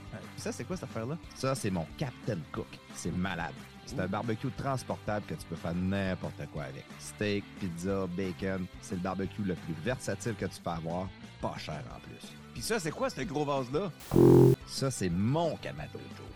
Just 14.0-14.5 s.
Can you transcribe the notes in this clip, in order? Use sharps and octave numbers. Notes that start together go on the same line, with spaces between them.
F1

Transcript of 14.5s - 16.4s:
Ça, c'est mon Kamado Joe.